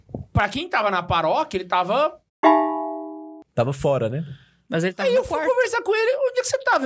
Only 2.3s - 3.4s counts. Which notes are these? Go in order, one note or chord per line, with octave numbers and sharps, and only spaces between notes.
D#4 G4 E5 F5 G#5 B5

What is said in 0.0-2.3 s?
pra quem tava na paróquia, ele tava.